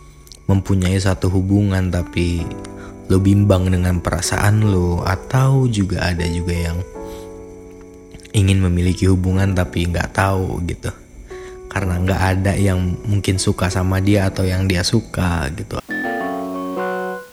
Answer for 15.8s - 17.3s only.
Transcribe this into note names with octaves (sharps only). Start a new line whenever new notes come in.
F1 C4 A6
A#2 A4 F5 G5
F#2 E5 C#6
C#5 C#6
F#3 B4 C6 F#6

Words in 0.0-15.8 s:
mempunyai satu hubungan tapi lu bimbang dengan perasaan lu atau juga ada juga yang ingin memiliki hubungan tapi nggak tahu gitu. Karena nggak ada yang mungkin suka sama dia atau yang dia suka gitu.